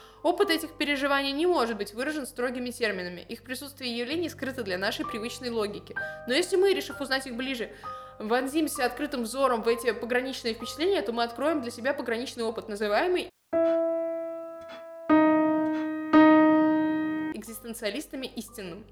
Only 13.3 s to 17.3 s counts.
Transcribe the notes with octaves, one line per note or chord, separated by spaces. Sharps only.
E4
D#4
D#4